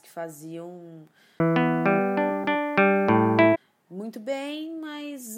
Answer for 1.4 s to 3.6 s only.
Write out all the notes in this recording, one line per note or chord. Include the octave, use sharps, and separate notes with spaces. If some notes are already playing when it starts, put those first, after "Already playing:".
Already playing: E3
B3
G3
D4
D4
G3
A2
E4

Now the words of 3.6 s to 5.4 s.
muito bem, mas